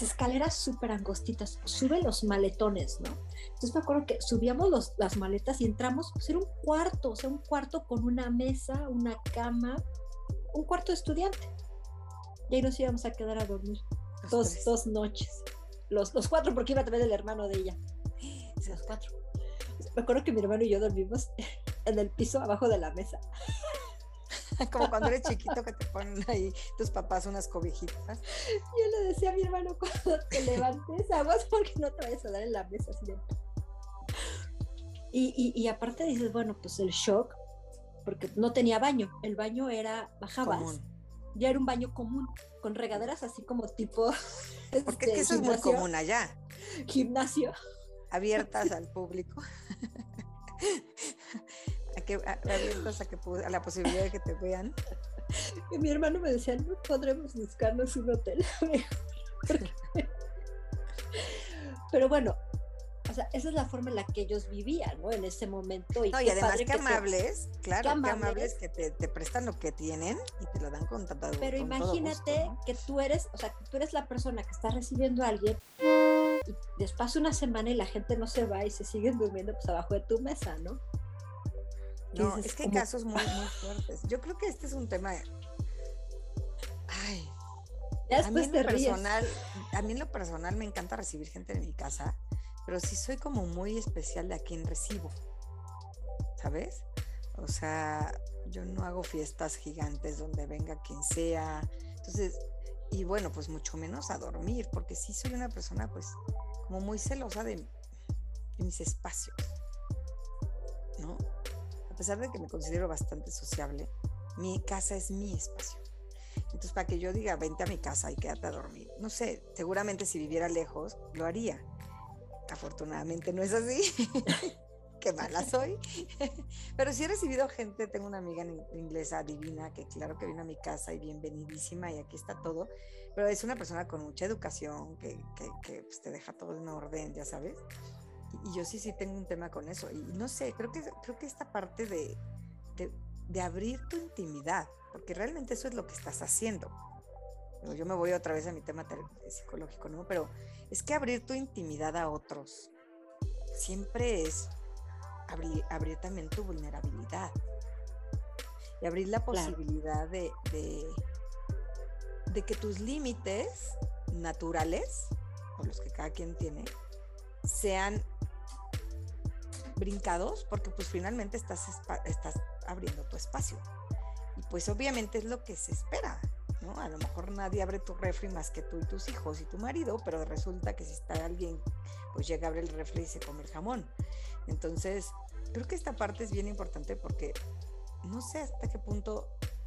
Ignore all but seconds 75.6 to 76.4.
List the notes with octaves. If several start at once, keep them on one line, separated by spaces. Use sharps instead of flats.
D#4 C5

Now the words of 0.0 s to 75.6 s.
escaleras súper angostitas, sube los maletones, ¿no? Entonces me acuerdo que subíamos los, las maletas y entramos, pues era un cuarto, o sea, un cuarto con una mesa, una cama, un cuarto de estudiante. Y ahí nos íbamos a quedar a dormir dos, dos, noches. Los, los cuatro, porque iba también el hermano de ella. Los cuatro. Me acuerdo que mi hermano y yo dormimos en el piso abajo de la mesa. Como cuando eres chiquito que te ponen ahí tus papás unas cobijitas. Yo le decía a mi hermano cuando te levantes aguas porque no te vayas a dar en la mesa así y, y, y, aparte dices, bueno, pues el shock, porque no tenía baño, el baño era, bajabas, ya era un baño común, con regaderas así como tipo... Porque este, eso es muy común allá. Gimnasio. Abiertas al público. a que, abiertas a, que, a la posibilidad de que te vean. Y mi hermano me decía, no podremos buscarnos un hotel Pero bueno, o sea, esa es la forma en la que ellos vivían, ¿no? En ese momento. Y, no, y además que amables, claro, qué amables, que te, prestan lo que tienen y te lo dan con tanto Pero imagínate que tú eres, o sea, que tú eres la persona que está recibiendo a alguien